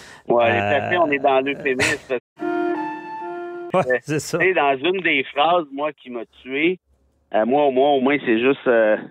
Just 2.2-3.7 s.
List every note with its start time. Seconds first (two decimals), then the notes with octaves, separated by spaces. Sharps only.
2.38 D#4 F4
2.78 A5
3.20 F4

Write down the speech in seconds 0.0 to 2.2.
Ouais, Euh, on est dans l'euphémisme.